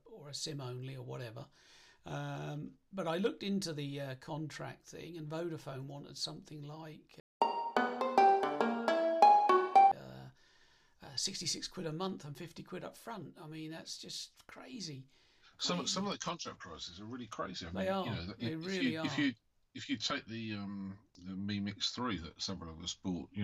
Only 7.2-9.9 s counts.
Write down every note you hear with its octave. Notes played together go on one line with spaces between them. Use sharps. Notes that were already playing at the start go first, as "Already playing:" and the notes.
A#5
B3
C5
G4
D3
A#3
E4
G#5
F#4
G5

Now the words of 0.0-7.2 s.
or a sim only or whatever. Um, but I looked into the uh, contract thing, and Vodafone wanted something like.